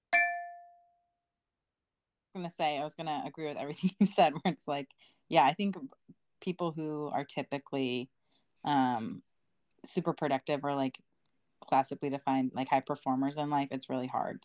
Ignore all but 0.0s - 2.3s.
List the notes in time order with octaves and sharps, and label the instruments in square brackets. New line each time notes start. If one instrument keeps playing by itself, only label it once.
[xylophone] F5 A6 D7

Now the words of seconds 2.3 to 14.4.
gonna say I was gonna agree with everything you said. Where it's like, yeah, I think people who are typically um, super productive or like classically defined like high performers in life, it's really hard.